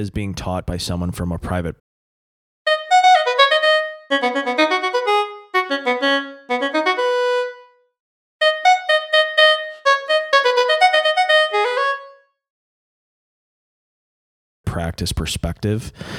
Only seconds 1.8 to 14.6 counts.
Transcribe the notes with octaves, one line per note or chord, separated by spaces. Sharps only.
D#5
F#5
F#5
D#5
B4
C#5
D#5
D#5
C#4
B3
C#4
B3
D#4
F#4
F#4
B4
G#4
F#4
C#4
B3
C#4
B3
C#4
D#4
F#4
B4
D#5
F#5
D#5
D#5
D#5
C#5
D#5
C#5
B4
B4
D#5
F#5
D#5
D#5
F#5
D#5
G#4
B4
C#5